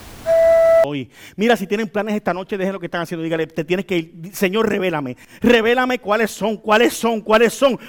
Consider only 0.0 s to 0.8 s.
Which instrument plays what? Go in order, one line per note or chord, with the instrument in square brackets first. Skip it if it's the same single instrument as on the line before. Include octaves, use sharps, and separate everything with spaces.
[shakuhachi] E5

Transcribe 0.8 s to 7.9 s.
hoy. Mira, si tienen planes esta noche, dejen lo que están haciendo. Dígale, te tienes que ir. Señor, revélame. Revélame cuáles son, cuáles son, cuáles son.